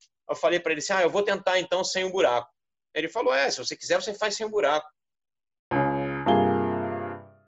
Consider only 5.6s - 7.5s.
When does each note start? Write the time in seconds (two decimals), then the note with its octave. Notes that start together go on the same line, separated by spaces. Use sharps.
5.71 C#2 C#3
6.26 G2 C3 A#3 F4 G#4 G7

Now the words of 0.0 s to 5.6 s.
eu falei para ele assim, ah, eu vou tentar então sem um buraco. Ele falou: é, se você quiser, você faz sem buraco.